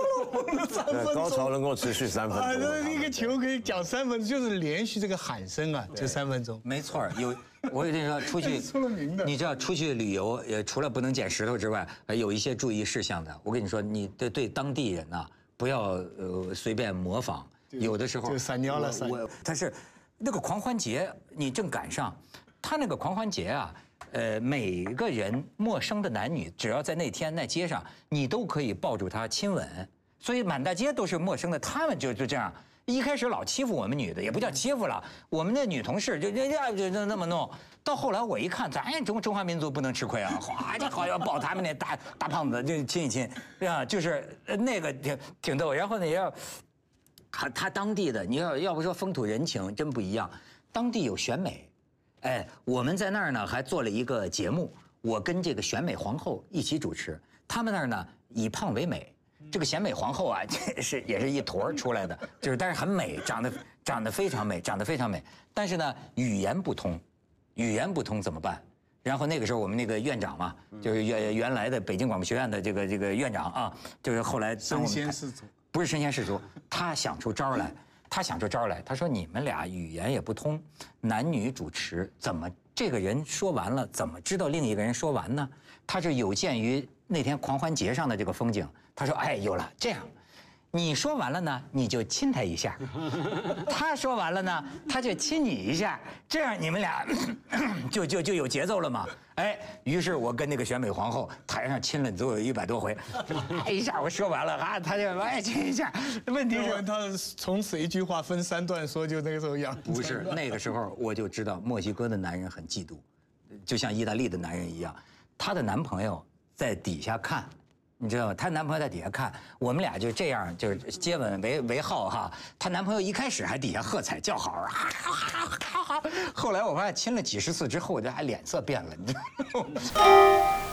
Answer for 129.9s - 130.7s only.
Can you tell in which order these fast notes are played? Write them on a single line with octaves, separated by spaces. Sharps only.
D#5 G#4 F4 G4